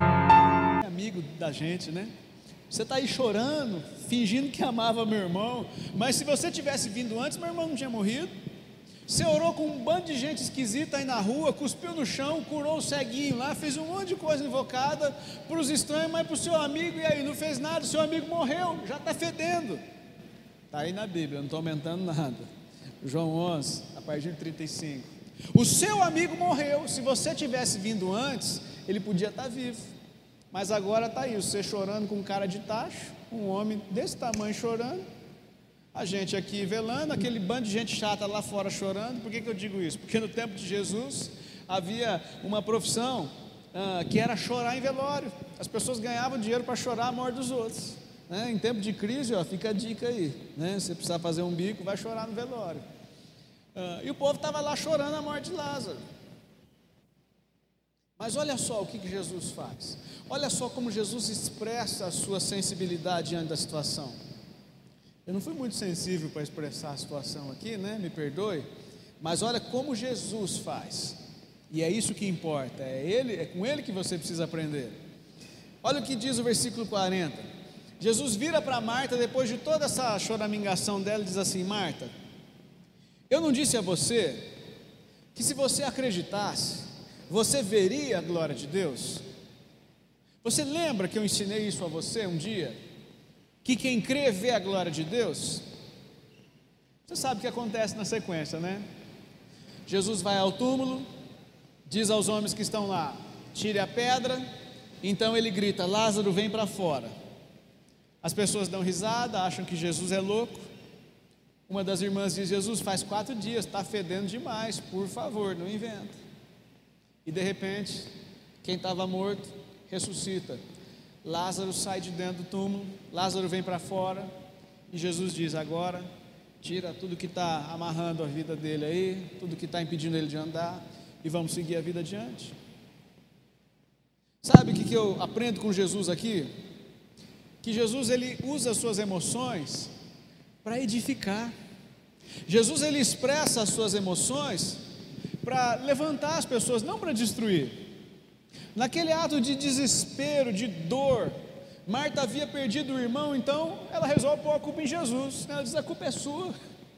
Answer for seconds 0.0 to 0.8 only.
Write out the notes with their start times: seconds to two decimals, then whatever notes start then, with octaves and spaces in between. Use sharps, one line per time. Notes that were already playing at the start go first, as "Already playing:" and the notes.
Already playing: F#2 C#3 F3
0.30 A5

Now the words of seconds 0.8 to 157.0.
é amigo da gente, né? Você está aí chorando, fingindo que amava meu irmão, mas se você tivesse vindo antes, meu irmão não tinha morrido. Você orou com um bando de gente esquisita aí na rua, cuspiu no chão, curou o ceguinho lá, fez um monte de coisa invocada para os estranhos, mas para o seu amigo, e aí não fez nada, seu amigo morreu, já está fedendo. Está aí na Bíblia, não estou aumentando nada. João 11, a partir de 35. O seu amigo morreu, se você tivesse vindo antes, ele podia estar tá vivo. Mas agora está aí, você chorando com cara de tacho, um homem desse tamanho chorando, a gente aqui velando, aquele bando de gente chata lá fora chorando. Por que, que eu digo isso? Porque no tempo de Jesus havia uma profissão ah, que era chorar em velório. As pessoas ganhavam dinheiro para chorar a morte dos outros. Né? Em tempo de crise, ó, fica a dica aí. Né? Se precisar fazer um bico, vai chorar no velório. Ah, e o povo estava lá chorando a morte de Lázaro. Mas olha só o que, que Jesus faz. Olha só como Jesus expressa a sua sensibilidade diante da situação. Eu não fui muito sensível para expressar a situação aqui, né? Me perdoe. Mas olha como Jesus faz. E é isso que importa. É ele, é com ele que você precisa aprender. Olha o que diz o versículo 40. Jesus vira para Marta depois de toda essa choramingação dela e diz assim: Marta, eu não disse a você que se você acreditasse, você veria a glória de Deus? Você lembra que eu ensinei isso a você um dia? que quem crê vê a glória de Deus? Você sabe o que acontece na sequência, né? Jesus vai ao túmulo, diz aos homens que estão lá: tire a pedra. Então ele grita: Lázaro, vem para fora. As pessoas dão risada, acham que Jesus é louco. Uma das irmãs diz: Jesus, faz quatro dias, está fedendo demais, por favor, não inventa. E de repente, quem estava morto ressuscita. Lázaro sai de dentro do túmulo, Lázaro vem para fora, e Jesus diz: Agora, tira tudo que está amarrando a vida dele aí, tudo que está impedindo ele de andar, e vamos seguir a vida adiante. Sabe o que, que eu aprendo com Jesus aqui? Que Jesus ele usa as suas emoções para edificar. Jesus ele expressa as suas emoções para levantar as pessoas, não para destruir. Naquele ato de desespero, de dor, Marta havia perdido o irmão, então ela resolve pôr a culpa em Jesus. Ela diz: a culpa é sua.